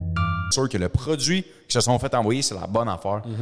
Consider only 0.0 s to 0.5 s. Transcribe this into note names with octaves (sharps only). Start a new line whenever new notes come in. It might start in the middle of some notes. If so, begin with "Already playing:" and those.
Already playing: F2 E3
G2 D6 F6